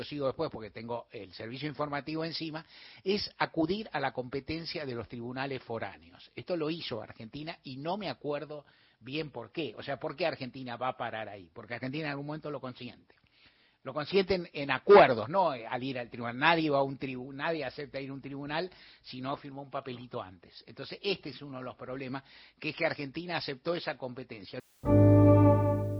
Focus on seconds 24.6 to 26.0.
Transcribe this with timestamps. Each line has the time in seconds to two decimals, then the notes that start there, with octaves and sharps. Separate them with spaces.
24.85 G#1 D4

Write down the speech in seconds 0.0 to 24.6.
sigo después porque tengo el servicio informativo encima, es acudir a la competencia de los tribunales foráneos. Esto lo hizo Argentina y no me acuerdo bien por qué. O sea, ¿por qué Argentina va a parar ahí? Porque Argentina en algún momento lo consiente lo consienten en acuerdos, no al ir al tribunal. Nadie va a un tribunal, nadie acepta ir a un tribunal si no firmó un papelito antes. Entonces, este es uno de los problemas, que es que Argentina aceptó esa competencia.